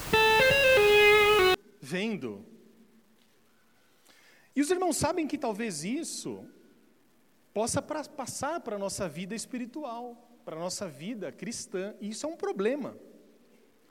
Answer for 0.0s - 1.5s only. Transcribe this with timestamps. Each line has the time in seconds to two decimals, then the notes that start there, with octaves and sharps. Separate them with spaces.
0.13 A4
0.40 C5
0.51 C#5
0.64 C5
0.77 G#4
1.39 F#4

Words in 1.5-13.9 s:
vendo. E os irmãos sabem que talvez isso possa passar para a nossa vida espiritual, para a nossa vida cristã, e isso é um problema.